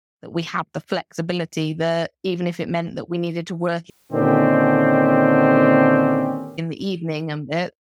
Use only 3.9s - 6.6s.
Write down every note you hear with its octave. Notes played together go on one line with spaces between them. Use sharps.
A#2 D3 D#3 C4 C#4 G4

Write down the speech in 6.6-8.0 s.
in the evening and bit,